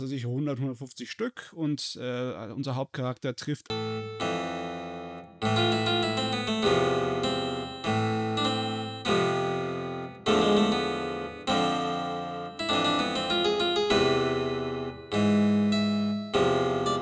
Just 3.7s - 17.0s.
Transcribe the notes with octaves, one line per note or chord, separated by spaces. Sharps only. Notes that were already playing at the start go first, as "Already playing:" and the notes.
Already playing: A2 E3 A4
F2 E3
A2 E3
F4
E4
F4
E4
C4
B3
A3
E2 C3 F3 B3
C4
A2 E3
D4
C4
F2 C3 F3 B3
E2 D3 F3 A3
G#3
A3
B3
F2 D3 F3 C4
E4
F2 E3 D4
D4
B3
C4
F4
G#4
F4
G#4
E2 C3 E3 B4
G#2 E3
E5
E2 C3 F3
D5